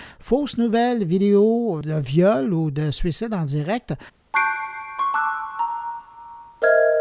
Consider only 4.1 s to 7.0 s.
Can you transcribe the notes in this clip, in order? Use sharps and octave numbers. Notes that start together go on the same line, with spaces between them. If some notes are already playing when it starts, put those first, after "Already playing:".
A5 C#6 F#6 G6 C7 D7
C6 C#6
A5 D6 E6 F#6
A#5
A#4 C5 D#5 E5 F6 G#6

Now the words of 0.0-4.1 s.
Fausses nouvelles, vidéos de viol ou de suicide en direct,